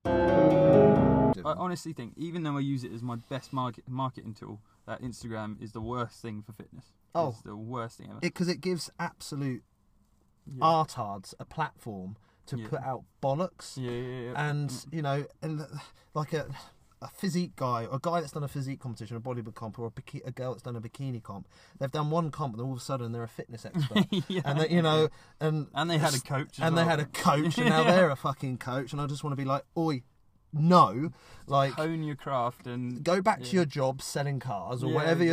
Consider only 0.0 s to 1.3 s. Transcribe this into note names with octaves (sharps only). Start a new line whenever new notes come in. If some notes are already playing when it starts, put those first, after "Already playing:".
C2 F3
F#3
D#3
F#3
C3
G#3
C2 A#3